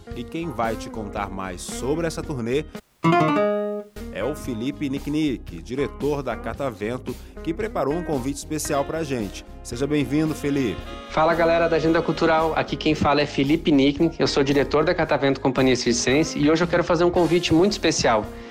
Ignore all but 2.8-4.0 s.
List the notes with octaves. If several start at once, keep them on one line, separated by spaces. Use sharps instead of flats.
E3
F4
D#3
D4
G#3